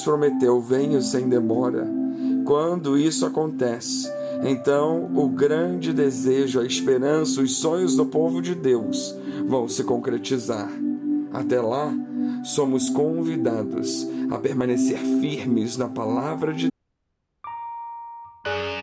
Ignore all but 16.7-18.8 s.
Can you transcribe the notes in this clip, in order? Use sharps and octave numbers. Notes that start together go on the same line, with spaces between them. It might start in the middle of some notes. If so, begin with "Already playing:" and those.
A#5 D6
F#2 G#4 D5 F#6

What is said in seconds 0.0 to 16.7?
prometeu: venho sem demora. Quando isso acontece, então o grande desejo, a esperança, os sonhos do povo de Deus vão se concretizar. Até lá, somos convidados a permanecer firmes na palavra de